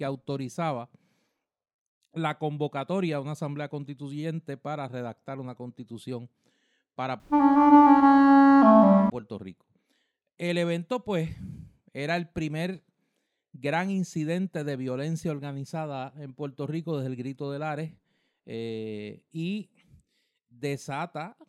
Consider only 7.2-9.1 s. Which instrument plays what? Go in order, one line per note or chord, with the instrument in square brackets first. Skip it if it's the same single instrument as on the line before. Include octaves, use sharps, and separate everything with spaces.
[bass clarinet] D4
C#4
D4
D4
C#4
C#4
A3
G3